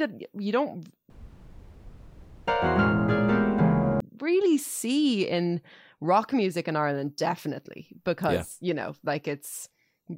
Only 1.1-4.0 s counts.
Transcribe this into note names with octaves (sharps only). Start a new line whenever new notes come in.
A#4 C5 D5 F5 F#5 A#5
E2 F#4 C6
E1 A2 G#3 C#4 F6
A#2 G#4 D5 F6
A3 B3 C4 G4 A4 A#4
D2 C#3 E3 G#3 A#3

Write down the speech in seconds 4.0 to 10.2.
really see in rock music in Ireland definitely because you know like it's